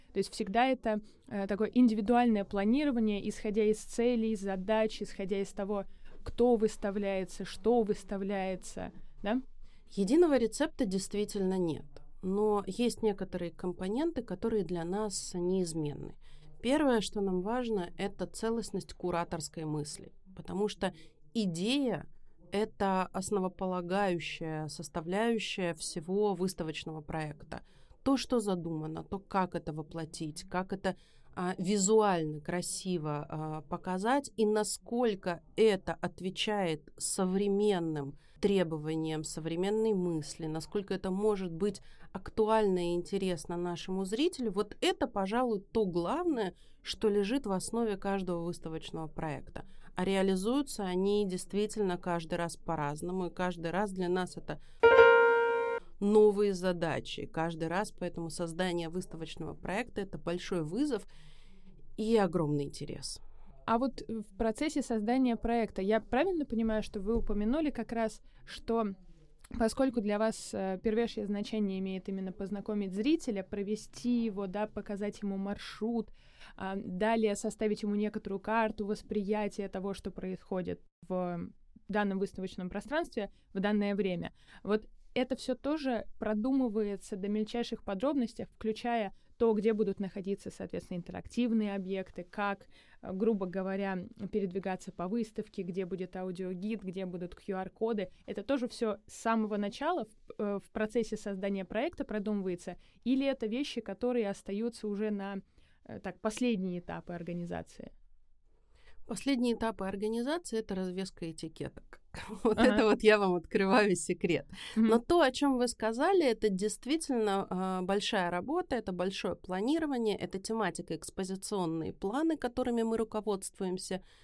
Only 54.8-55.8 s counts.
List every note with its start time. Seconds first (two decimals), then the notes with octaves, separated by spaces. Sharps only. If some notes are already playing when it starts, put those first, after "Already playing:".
54.83 A#4
54.91 C5
54.98 A#4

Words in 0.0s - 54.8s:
То есть всегда это э, такое индивидуальное планирование, исходя из целей, задач, исходя из того, кто выставляется, что выставляется, да? Единого рецепта действительно нет, но есть некоторые компоненты, которые для нас неизменны. Первое, что нам важно, это целостность кураторской мысли, потому что идея это основополагающая составляющая всего выставочного проекта. То, что задумано, то, как это воплотить, как это а, визуально красиво а, показать и насколько это отвечает современным требованиям современной мысли, насколько это может быть актуально и интересно нашему зрителю, вот это, пожалуй, то главное, что лежит в основе каждого выставочного проекта. А реализуются они действительно каждый раз по-разному, и каждый раз для нас это